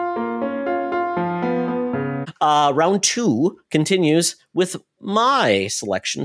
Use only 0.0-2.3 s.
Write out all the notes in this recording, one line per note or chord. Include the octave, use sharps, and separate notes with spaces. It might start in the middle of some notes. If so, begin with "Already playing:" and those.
Already playing: F4
A#3
C#4
F4
F4
F3
B3
B3
C#3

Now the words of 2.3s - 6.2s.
Uh, round two continues with my selection.